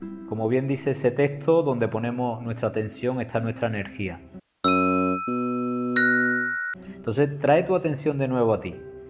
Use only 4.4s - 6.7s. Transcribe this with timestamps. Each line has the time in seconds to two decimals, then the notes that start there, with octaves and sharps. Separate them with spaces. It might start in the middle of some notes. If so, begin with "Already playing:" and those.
4.64 F#2 E6 D#7
5.28 B2
5.96 F6 F#6 A#6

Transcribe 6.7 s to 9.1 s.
Entonces, trae tu atención de nuevo a ti.